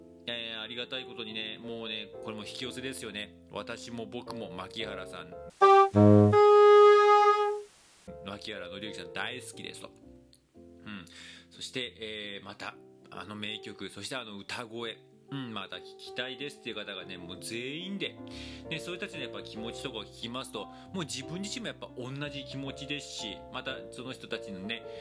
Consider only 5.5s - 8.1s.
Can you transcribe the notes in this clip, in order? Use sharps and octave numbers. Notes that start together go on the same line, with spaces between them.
G4
G#2
G#4